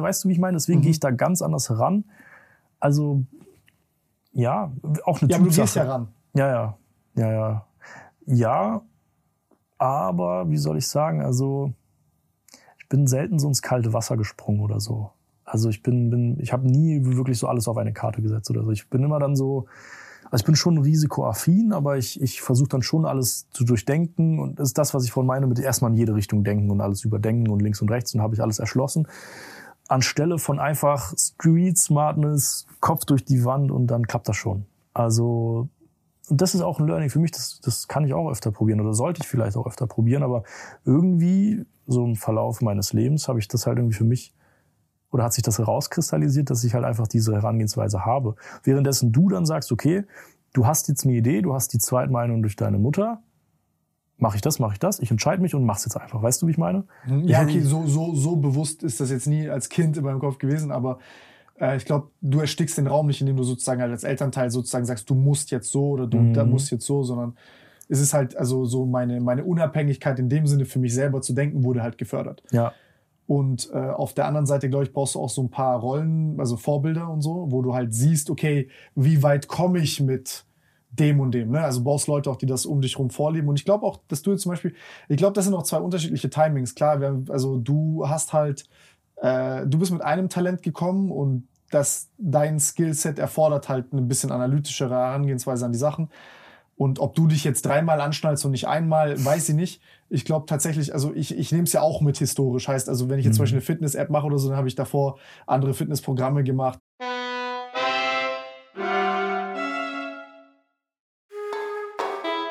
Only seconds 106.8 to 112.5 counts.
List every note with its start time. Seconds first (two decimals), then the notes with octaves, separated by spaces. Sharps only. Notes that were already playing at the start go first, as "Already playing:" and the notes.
107.01 B3
107.76 C4 C5 E5
108.76 G3 F4 G4 E5 F#5
109.53 C#4 E5 F5
111.31 G#4
111.53 A4
111.99 F#3 A3 G4 C#5
112.24 E4 G#4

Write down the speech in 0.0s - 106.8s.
Weißt du, wie ich meine? Deswegen gehe ich da ganz anders heran. Also, ja, auch eine Ja, aber du Typsache. gehst ja ran. Ja, ja, ja, ja. Ja, aber wie soll ich sagen, also ich bin selten so ins kalte Wasser gesprungen oder so. Also ich bin, bin ich habe nie wirklich so alles auf eine Karte gesetzt oder so. Ich bin immer dann so, also ich bin schon risikoaffin, aber ich, ich versuche dann schon alles zu durchdenken und das ist das, was ich von meine, mit erstmal in jede Richtung denken und alles überdenken und links und rechts und habe ich alles erschlossen. Anstelle von einfach Street Smartness, Kopf durch die Wand und dann klappt das schon. Also und das ist auch ein Learning für mich, das, das kann ich auch öfter probieren oder sollte ich vielleicht auch öfter probieren, aber irgendwie so im Verlauf meines Lebens habe ich das halt irgendwie für mich oder hat sich das herauskristallisiert, dass ich halt einfach diese Herangehensweise habe. Währenddessen du dann sagst, okay, du hast jetzt eine Idee, du hast die Zweitmeinung durch deine Mutter, mache ich das, mache ich das, ich entscheide mich und mach's jetzt einfach. Weißt du, wie ich meine? Ja, okay, so, so, so bewusst ist das jetzt nie als Kind in meinem Kopf gewesen, aber äh, ich glaube, du erstickst den Raum nicht, indem du sozusagen halt als Elternteil sozusagen sagst, du musst jetzt so oder du da musst jetzt so, sondern es ist halt, also so meine, meine Unabhängigkeit in dem Sinne für mich selber zu denken, wurde halt gefördert. Ja, Und äh, auf der anderen Seite, glaube ich, brauchst du auch so ein paar Rollen, also Vorbilder und so, wo du halt siehst, okay, wie weit komme ich mit dem und dem. Ne? Also brauchst Leute auch, die das um dich rum vorleben. Und ich glaube auch, dass du jetzt zum Beispiel, ich glaube, das sind auch zwei unterschiedliche Timings. Klar, wir, haben- also du hast halt, äh, du bist mit einem Talent gekommen und das, dein Skillset erfordert halt eine bisschen analytischere Herangehensweise an die Sachen. Und ob du dich jetzt dreimal anschnallst und nicht einmal, weiß ich nicht. Ich glaube tatsächlich, also ich, ich nehme es ja auch mit historisch. Heißt also, wenn ich jetzt zum Beispiel eine Fitness-App mache oder so, dann habe ich davor andere Fitnessprogramme gemacht.